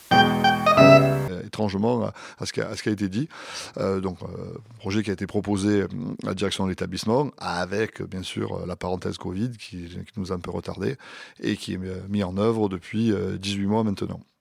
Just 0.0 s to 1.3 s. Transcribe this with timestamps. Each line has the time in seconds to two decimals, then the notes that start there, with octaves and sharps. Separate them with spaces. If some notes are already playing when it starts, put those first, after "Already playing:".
0.11 E2 B2 G#3 G5
0.44 G5
0.66 D#5
0.77 C#2 C#3 G3 B3 E5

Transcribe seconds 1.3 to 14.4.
étrangement à, ce qui a, ce qui a été dit. Donc, projet qui a été proposé à la direction de l'établissement, avec bien sûr la parenthèse Covid qui, qui, nous a un peu retardé et qui est mis en œuvre depuis 18 mois maintenant.